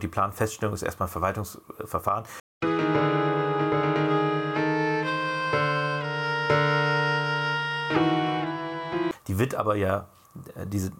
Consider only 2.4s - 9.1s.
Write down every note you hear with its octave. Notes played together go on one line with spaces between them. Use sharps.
E3 G#4
D#3
D3
D#3
D3
D#3
D#3
G#4
D#3 A4
C5
D3
A#4
D3
D#3
E3 F#4
E4
F3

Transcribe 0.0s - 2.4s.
die Planfeststellung ist erstmal ein Verwaltungsverfahren,